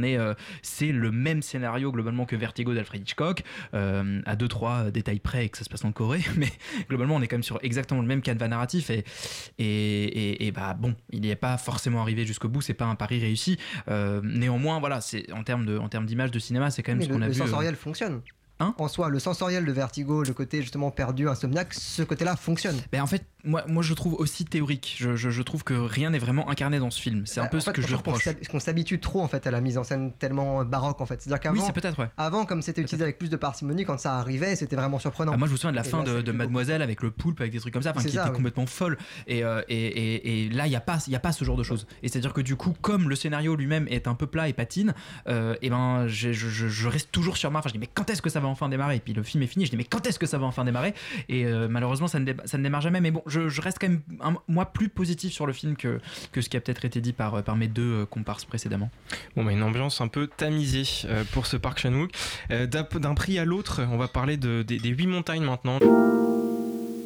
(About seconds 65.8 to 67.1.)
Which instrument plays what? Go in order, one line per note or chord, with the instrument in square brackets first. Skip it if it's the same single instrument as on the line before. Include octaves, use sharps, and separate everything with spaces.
[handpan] A3 A#3 E4 F4 G4 A#4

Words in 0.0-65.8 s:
est, euh, c'est le même scénario globalement que Vertigo d'Alfred Hitchcock, euh, à deux trois détails près et que ça se passe en Corée, globalement on est quand même sur exactement le même canevas narratif et et, et, et bah bon, il n'y est pas forcément arrivé jusqu'au bout, c'est pas un pari réussi. Euh, néanmoins, voilà, c'est en termes de en termes d'image de cinéma, c'est quand même Mais ce le, qu'on a le vu. euh, sensoriel fonctionne. Hein en soi, le sensoriel de Vertigo, le côté justement perdu, insomniaque, ce côté-là fonctionne. Ben en fait, moi, moi je trouve aussi théorique. Je, je, je trouve que rien n'est vraiment incarné dans ce film. C'est un Bah, peu ce fait, que je qu'on reproche. qu'on s'habitue trop en fait à la mise en scène tellement baroque en fait. C'est-à-dire qu'avant, Oui, c'est peut-être, ouais. avant comme c'était utilisé avec plus de parcimonie, quand ça arrivait, c'était vraiment surprenant. Ah, moi, je me souviens de la Et fin là, de. Mademoiselle avec le poulpe, avec des trucs comme ça, qui ça, était complètement folle. Et, euh, et, et, et là, il n'y a, pas- y a pas ce genre de choses. Et c'est-à-dire que du coup, comme le scénario lui-même est un peu plat et patine, euh, et ben, je reste toujours sur ma. Enfin, je dis, mais quand est-ce que ça va enfin démarrer Et puis le film est fini, je dis, mais quand est-ce que ça va enfin démarrer? Et euh, malheureusement, ça ne, ça ne démarre jamais. Mais bon, je, je reste quand même, un- moi, plus positif sur le film que, que ce qui a peut-être été dit par, par mes deux euh, comparses précédemment. Bon, bah, une ambiance un peu tamisée euh, pour ce Park Chan-wook. Euh, D'un d'un prix à l'autre, on va parler de, des, des Huit Montagnes maintenant,